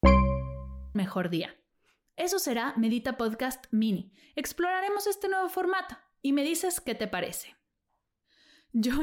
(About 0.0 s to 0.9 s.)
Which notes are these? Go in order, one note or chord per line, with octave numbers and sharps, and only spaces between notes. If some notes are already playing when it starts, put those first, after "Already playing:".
C2 C#5 C6 D7